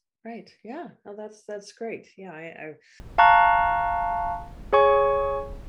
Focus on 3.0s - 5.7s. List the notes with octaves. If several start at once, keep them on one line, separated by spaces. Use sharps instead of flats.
F5 A5 A#5 C#6 F#6
G#4 C#5 G#5 C#6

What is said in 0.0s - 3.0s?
right yeah oh that's that's great yeah I, I